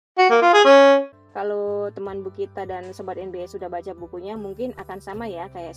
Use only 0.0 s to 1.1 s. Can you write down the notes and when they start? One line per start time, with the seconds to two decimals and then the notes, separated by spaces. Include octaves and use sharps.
0.18 F#4
0.30 A#3
0.41 F4
0.53 G#4
0.65 C#4